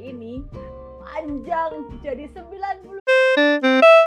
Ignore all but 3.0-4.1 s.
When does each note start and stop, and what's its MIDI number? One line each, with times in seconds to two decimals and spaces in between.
3.08 3.36 72
3.36 3.56 62
3.63 3.78 60
3.82 4.02 76